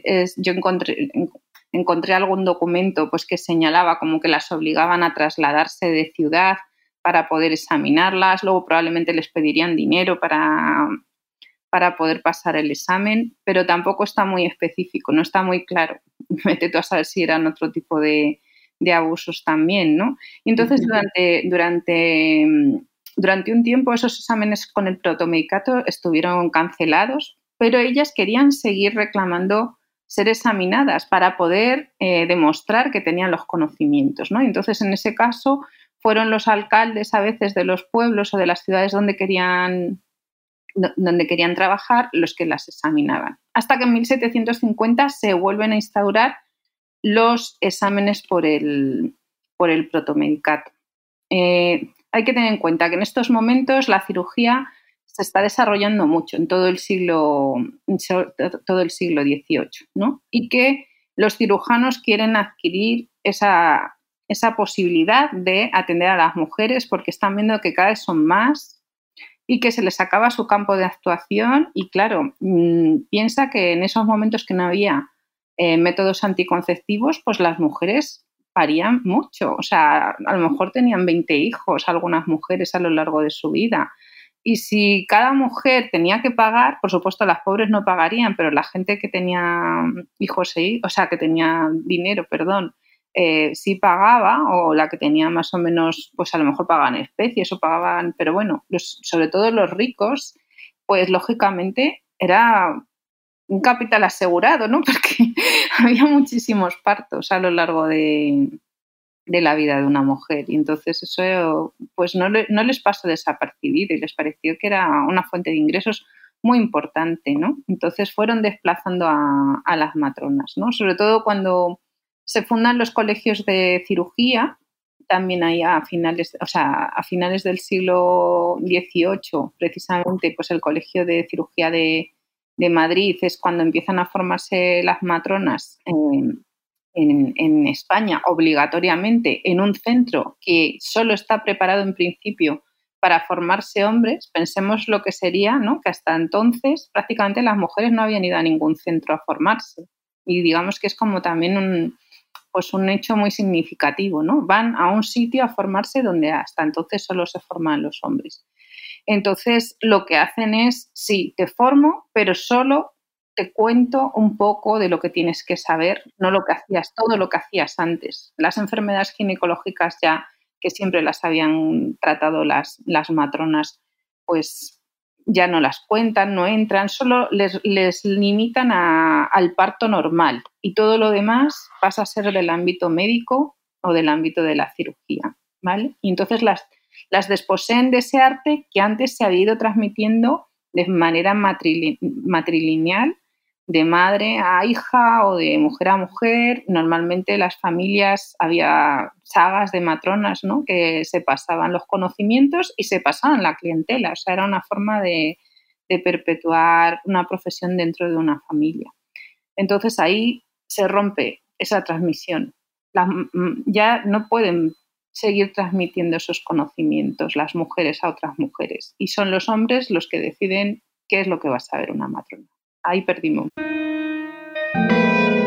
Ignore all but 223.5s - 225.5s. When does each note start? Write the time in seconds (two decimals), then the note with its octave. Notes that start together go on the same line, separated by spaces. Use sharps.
223.57 D#4 E4
224.55 D#5
224.74 F3 A3 A#3 G5
224.90 G#3 B4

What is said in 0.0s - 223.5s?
es, yo encontré, encontré algún documento pues, que señalaba como que las obligaban a trasladarse de ciudad para poder examinarlas, luego probablemente les pedirían dinero para, para poder pasar el examen, pero tampoco está muy específico, no está muy claro. Vete tú a saber si eran otro tipo de, de abusos también, ¿no? Y entonces durante, durante, durante un tiempo esos exámenes con el protomedicato estuvieron cancelados, pero ellas querían seguir reclamando ser examinadas para poder eh, demostrar que tenían los conocimientos, ¿no? Y entonces en ese caso fueron los alcaldes a veces de los pueblos o de las ciudades donde querían donde querían trabajar los que las examinaban. Hasta que en 1750 se vuelven a instaurar los exámenes por el, por el protomedicato. Eh, hay que tener en cuenta que en estos momentos la cirugía se está desarrollando mucho en todo el siglo, todo el siglo XVIII, ¿no? Y que los cirujanos quieren adquirir esa, esa posibilidad de atender a las mujeres porque están viendo que cada vez son más y que se les acaba su campo de actuación y claro, mm, piensa que en esos momentos que no había eh, métodos anticonceptivos, pues las mujeres parían mucho. O sea, a lo mejor tenían 20 hijos algunas mujeres a lo largo de su vida. Y si cada mujer tenía que pagar, por supuesto las pobres no pagarían, pero la gente que tenía hijos, o sea, que tenía dinero, perdón, eh, sí pagaba, o la que tenía más o menos, pues a lo mejor pagaban especies o pagaban, pero bueno, sobre todo los ricos, pues lógicamente era un capital asegurado, ¿no? Porque había muchísimos partos a lo largo de, la vida de una mujer y entonces eso pues no, no les pasó desapercibido y les pareció que era una fuente de ingresos muy importante, ¿no? Entonces fueron desplazando a, a las matronas, ¿no? Sobre todo cuando se fundan los colegios de cirugía, también ahí a finales, o sea, a finales del siglo XVIII, precisamente, pues el Colegio de Cirugía de, Madrid es cuando empiezan a formarse las matronas en, en, España obligatoriamente en un centro que solo está preparado en principio para formarse hombres. Pensemos lo que sería, ¿no? Que hasta entonces prácticamente las mujeres no habían ido a ningún centro a formarse. Y digamos que es como también un, pues un hecho muy significativo, ¿no? Van a un sitio a formarse donde hasta entonces solo se forman los hombres. Entonces, lo que hacen es, sí, te formo, pero solo te cuento un poco de lo que tienes que saber, no lo que hacías, todo lo que hacías antes. Las enfermedades ginecológicas ya que siempre las habían tratado las, las matronas, pues ya no las cuentan, no entran, solo les, limitan al parto normal y todo lo demás pasa a ser del ámbito médico o del ámbito de la cirugía, ¿vale? Y entonces las, las desposeen de ese arte que antes se había ido transmitiendo de manera matrilineal de madre a hija o de mujer a mujer. Normalmente las familias había sagas de matronas ¿no? que se pasaban los conocimientos y se pasaban la clientela. O sea, era una forma de, perpetuar una profesión dentro de una familia. Entonces ahí se rompe esa transmisión. ya no pueden seguir transmitiendo esos conocimientos las mujeres a otras mujeres y son los hombres los que deciden qué es lo que va a saber una matrona ahí perdimos